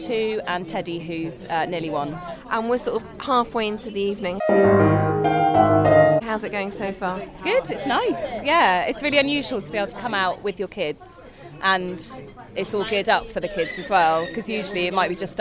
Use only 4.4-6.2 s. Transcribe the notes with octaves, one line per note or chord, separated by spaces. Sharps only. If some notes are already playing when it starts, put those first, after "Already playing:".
Already playing: D#5 F5
G3
G#1
D#3
D#3
G#3
D#3 F5 G5
D#3
G#1 E5 F#5
D#3
D3 D#5 F5
D3